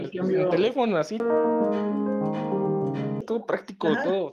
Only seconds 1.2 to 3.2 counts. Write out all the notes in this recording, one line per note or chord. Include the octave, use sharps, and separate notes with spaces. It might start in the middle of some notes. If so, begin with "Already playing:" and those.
Already playing: A#3 A#4
D#4
A#3
G#3
G#4
C#4
C5
D#3
A#3
G3
D#3
C#3
G#3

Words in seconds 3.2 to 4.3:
todo práctico, todo,